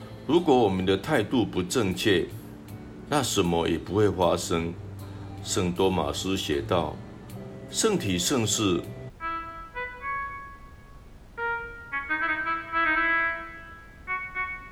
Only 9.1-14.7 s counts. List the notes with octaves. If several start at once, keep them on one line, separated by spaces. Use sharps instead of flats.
E4
B4
C#5
A#4
C#4
D#4
E4
D#4
E4
E4
D#4
E4
F#4
F#4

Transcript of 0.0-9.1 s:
如果我们的态度不正确，那什么也不会发生。圣多玛斯写道：“圣体圣事